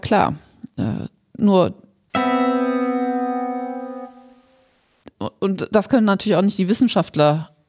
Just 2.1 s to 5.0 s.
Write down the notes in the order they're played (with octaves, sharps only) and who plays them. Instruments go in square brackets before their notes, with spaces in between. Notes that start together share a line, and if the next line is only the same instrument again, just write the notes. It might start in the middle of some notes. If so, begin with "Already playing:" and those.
[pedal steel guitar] B3 C4 E5